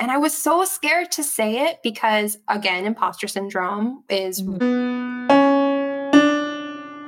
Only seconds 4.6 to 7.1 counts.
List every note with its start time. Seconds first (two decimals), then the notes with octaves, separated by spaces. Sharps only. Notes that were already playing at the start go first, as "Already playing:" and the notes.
Already playing: B3
5.29 C#4
6.13 D4